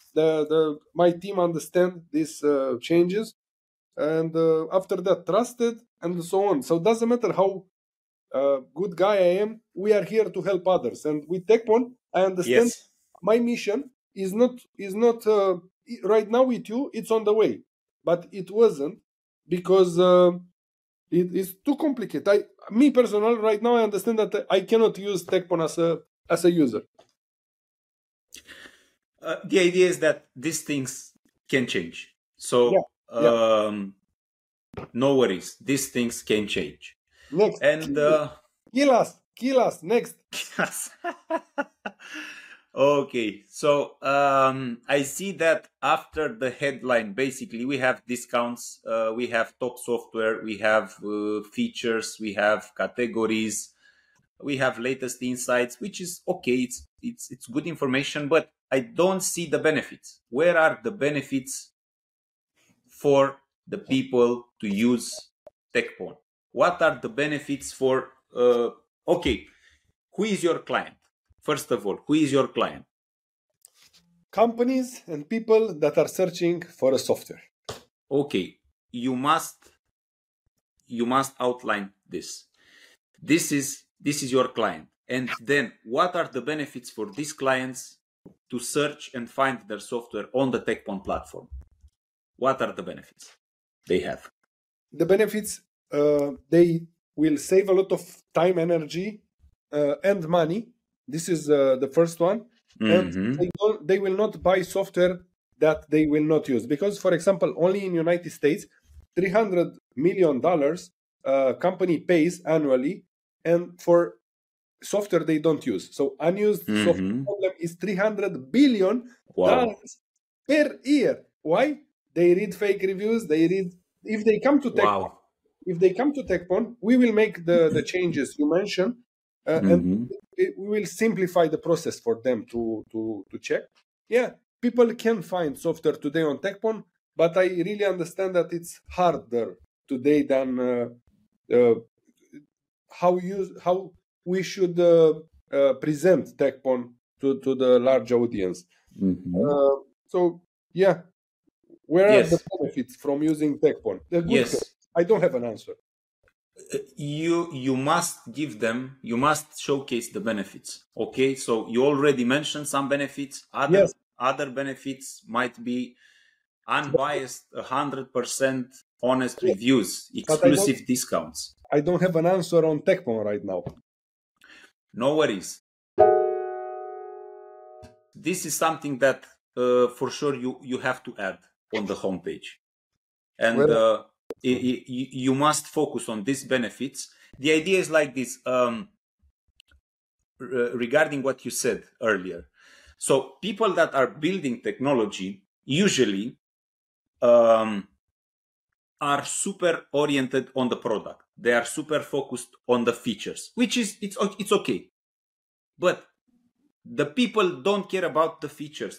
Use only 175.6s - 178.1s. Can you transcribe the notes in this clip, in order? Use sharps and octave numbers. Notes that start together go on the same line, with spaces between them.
F#4 G#4 A4 D#5 F#5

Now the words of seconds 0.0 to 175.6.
the, the my team understand these uh, changes, and uh, after that, trusted and so on. So it doesn't matter how uh, good guy I am. We are here to help others, and with Tekpon, I understand yes. my mission is not is not uh, right now with you. It's on the way, but it wasn't because uh, it is too complicated. I, me personal, right now, I understand that I cannot use Tekpon as a as a user. Uh, the idea is that these things can change. So, yeah. Um, no worries. These things can change. Next. And uh, kill us, kill us. Next. okay, so um, I see that after the headline, basically, we have discounts, uh, we have top software, we have uh, features, we have categories, we have latest insights, which is okay. It's it's it's good information, but I don't see the benefits. Where are the benefits for the people to use Tekpon? what are the benefits for uh, okay who is your client? First of all who is your client? Companies and people that are searching for a software. Okay you must you must outline this. This is this is your client. And then what are the benefits for these clients to search and find their software on the Tekpon platform what are the benefits they have the benefits uh, they will save a lot of time, energy, uh, and money. This is uh, the first one. Mm-hmm. And they, they, will not buy software that they will not use. Because, for example, only in United States, $300 million uh, company pays annually and for software they don't use. So unused mm-hmm. software problem is 300 billion wow. per year. Why? They read fake reviews. They read if they come to tech wow if they come to Tekpon, we will make the, the changes you mentioned, uh, mm-hmm. and it, we will simplify the process for them to, to, to check. Yeah, people can find software today on Tekpon, but I really understand that it's harder today than uh, uh, how you how we should uh, uh, present Tekpon to, to the large audience. Mm-hmm. Uh, so yeah, where yes. are the benefits from using Tekpon? Yes. I don't have an answer. Uh, you you must give them. You must showcase the benefits. Okay, so you already mentioned some benefits. Other yes. other benefits might be unbiased, hundred percent honest yes. reviews, exclusive I discounts. I don't have an answer on Tekpon right now. No worries.